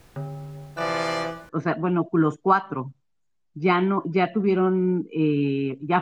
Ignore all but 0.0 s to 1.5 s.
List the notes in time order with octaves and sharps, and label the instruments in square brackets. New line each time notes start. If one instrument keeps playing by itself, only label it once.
[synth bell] D3
[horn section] C3 F3 D5 [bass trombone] E3 [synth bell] F#6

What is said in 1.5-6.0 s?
o sea, bueno, los cuatro ya no, ya tuvieron, eh, ya